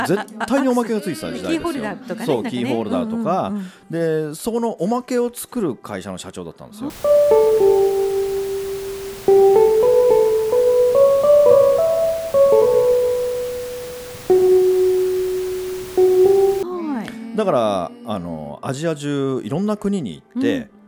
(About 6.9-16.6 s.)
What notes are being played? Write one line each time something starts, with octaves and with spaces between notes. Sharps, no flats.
D5
A4
G4
G4
A4
B4
A4
B4
C#5
D5
B4
C#5
E5
C#5
A4
B4
F#4
F#4
G4